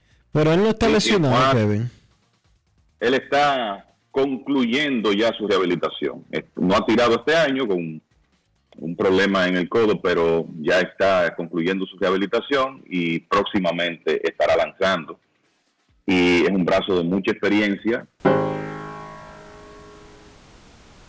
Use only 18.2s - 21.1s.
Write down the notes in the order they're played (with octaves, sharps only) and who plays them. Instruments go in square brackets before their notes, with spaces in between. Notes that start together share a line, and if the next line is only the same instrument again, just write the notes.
[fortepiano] G#1 G4 G#4 C5 F#6